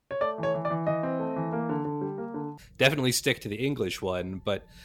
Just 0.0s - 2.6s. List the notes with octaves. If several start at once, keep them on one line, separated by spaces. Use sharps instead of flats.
C#5
A3 D5
E3
C#5
E3
D5
E3
E3 D#5
C4
A3
E3
A#3
D3
D3
G3
A#3
D3